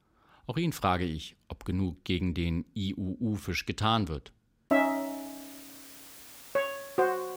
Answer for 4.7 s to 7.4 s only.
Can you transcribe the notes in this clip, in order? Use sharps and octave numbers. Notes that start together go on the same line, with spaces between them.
C#4 D#4 E5
C#5
F#4 C5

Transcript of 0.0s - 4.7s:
Auch ihn frage ich, ob genug gegen den IUU-Fisch getan wird.